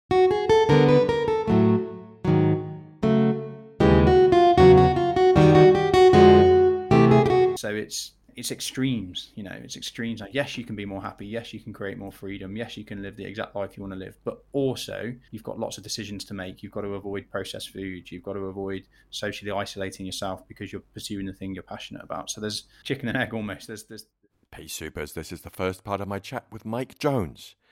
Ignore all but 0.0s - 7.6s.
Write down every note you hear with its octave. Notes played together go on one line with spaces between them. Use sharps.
F#4
G#4
A4
D3 G3 B3 A#4
B4
A#4
A4
A2 F#3 A3
G#2 D#3 F#3
C#3 F#3 A3
D#2 C#3 E3 G#3 G4
F#4
F4
E2 C#3 F#3 F#4
F#4
F4
F#4
F#2 D#3 G3 F#4
F#4
G4
F#4
F2 D3 F3 G#3 F#4
C3 E3 A3 G4
G#4
G4
F#4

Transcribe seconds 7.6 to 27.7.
So it's it's extremes, you know, it's extremes. Like, yes, you can be more happy. Yes, you can create more freedom. Yes, you can live the exact life you want to live. But also, you've got lots of decisions to make. You've got to avoid processed food. You've got to avoid socially isolating yourself because you're pursuing the thing you're passionate about. So there's chicken and egg almost. There's there's. Hey, supers, this is the first part of my chat with Mike Jones.